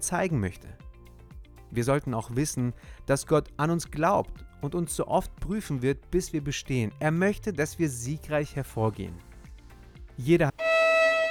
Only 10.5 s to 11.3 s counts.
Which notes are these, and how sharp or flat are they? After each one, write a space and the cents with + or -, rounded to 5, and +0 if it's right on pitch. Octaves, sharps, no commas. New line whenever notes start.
E5 -20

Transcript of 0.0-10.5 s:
zeigen möchte. Wir sollten auch wissen, dass Gott an uns glaubt und uns so oft prüfen wird, bis wir bestehen. Er möchte, dass wir siegreich hervorgehen. Jeder